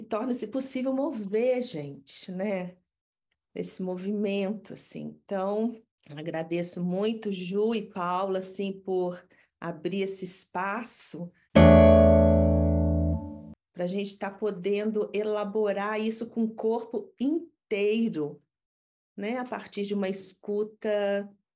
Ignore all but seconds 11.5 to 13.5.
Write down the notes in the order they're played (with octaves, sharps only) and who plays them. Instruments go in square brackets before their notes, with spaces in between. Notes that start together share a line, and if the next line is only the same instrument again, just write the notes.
[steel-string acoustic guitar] E2 A3 D4 C#5